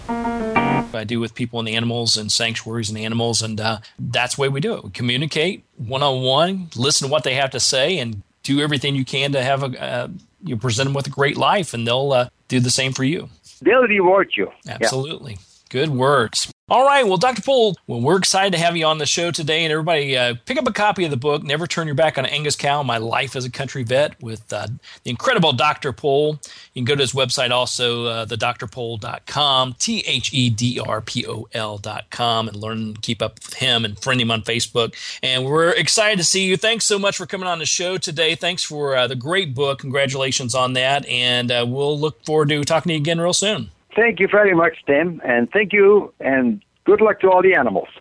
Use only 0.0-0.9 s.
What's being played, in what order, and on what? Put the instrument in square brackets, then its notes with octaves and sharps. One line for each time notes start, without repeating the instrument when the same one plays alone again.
[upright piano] A#3
A#3
A3
[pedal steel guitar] C#3 F#3 B3 D#4 G4 [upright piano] A#3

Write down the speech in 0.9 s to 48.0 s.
I do with people and the animals and sanctuaries and animals, and uh, that's the way we do it. We communicate one on one, listen to what they have to say, and do everything you can to have a uh, you present them with a great life, and they'll uh, do the same for you. They'll reward you. Absolutely. Yeah. Good words. All right. Well, Dr. Pol, well, we're excited to have you on the show today. And everybody, uh, pick up a copy of the book, Never Turn Your Back on Angus Cow My Life as a Country Vet, with uh, the incredible Dr. Pol. You can go to his website also, uh, thedrpol.com, T H E D R P O L.com, and learn, keep up with him and friend him on Facebook. And we're excited to see you. Thanks so much for coming on the show today. Thanks for uh, the great book. Congratulations on that. And uh, we'll look forward to talking to you again real soon. Thank you very much, Tim, and thank you, and good luck to all the animals.